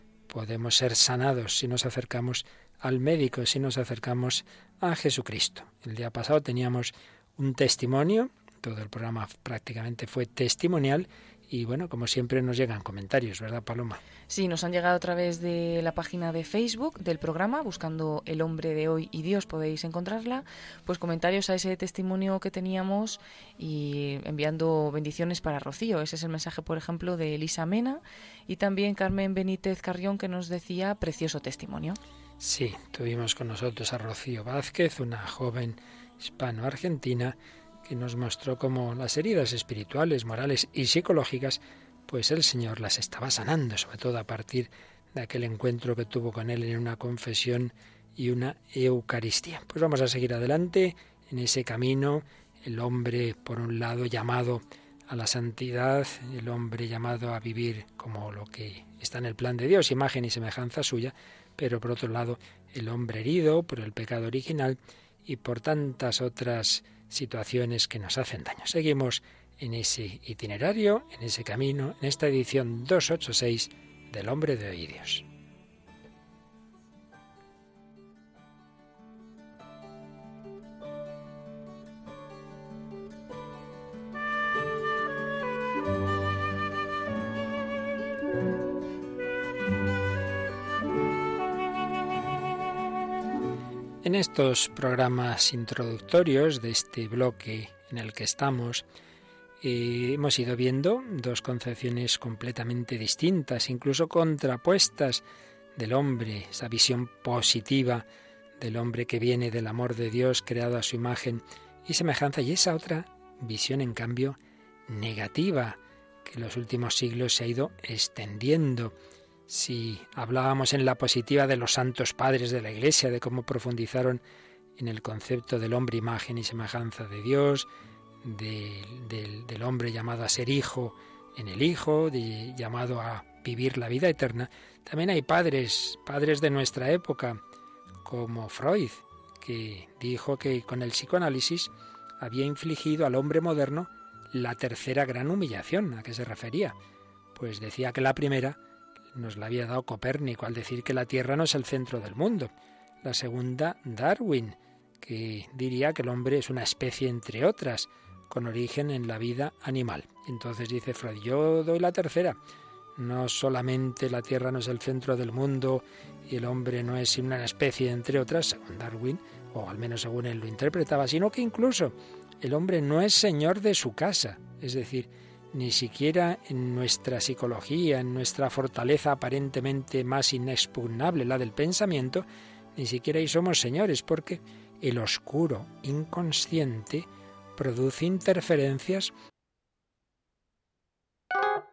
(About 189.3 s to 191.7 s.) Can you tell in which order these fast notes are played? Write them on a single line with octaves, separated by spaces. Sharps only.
F#5 G4 C5 G#4